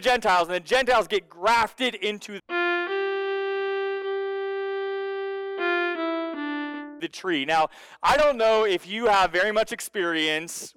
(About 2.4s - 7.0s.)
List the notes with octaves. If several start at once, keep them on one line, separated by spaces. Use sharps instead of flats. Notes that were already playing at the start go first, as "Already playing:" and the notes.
F4
G4
G4
F4
E4
D4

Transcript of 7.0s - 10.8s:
the tree. Now, I don't know if you have very much experience